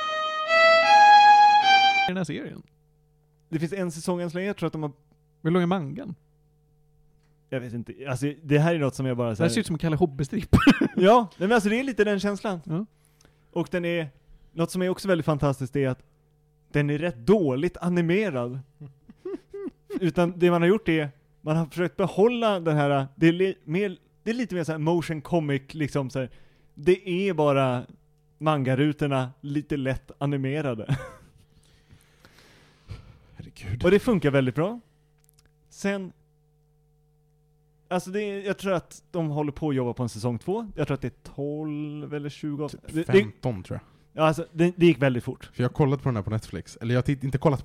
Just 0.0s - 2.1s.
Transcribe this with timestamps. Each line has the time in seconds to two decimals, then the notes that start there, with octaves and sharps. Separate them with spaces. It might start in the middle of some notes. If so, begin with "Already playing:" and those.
Already playing: D#5
0.47 E5
0.85 G#5
1.62 G5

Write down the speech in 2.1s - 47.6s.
den här serien? det finns en säsong än så länge, jag tror att de har Hur lång är mangan? Jag vet inte, alltså det här är något som jag bara Det så här här, ser ut som en Kalle Hobbestripp. Ja, men alltså det är lite den känslan. Ja. Och den är, något som är också väldigt fantastiskt är att den är rätt dåligt animerad. Utan det man har gjort är, man har försökt behålla den här, det är, mer, det är lite mer så här motion comic liksom så här. Det är bara mangarutorna lite lätt animerade. Herregud. Och det funkar väldigt bra. Sen, alltså det är, jag tror att de håller på att jobba på en säsong två. Jag tror att det är 12 eller 20 avsnitt. Det, det, 15 tror jag. Ja, alltså, det, det gick väldigt fort. För jag har kollat på den här på Netflix. Eller jag har inte kollat